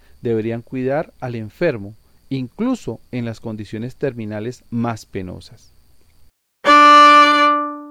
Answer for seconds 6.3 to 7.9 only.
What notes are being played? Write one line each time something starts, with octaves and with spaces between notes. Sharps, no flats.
D4 D5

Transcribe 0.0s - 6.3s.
deberían cuidar al enfermo, incluso en las condiciones terminales más penosas.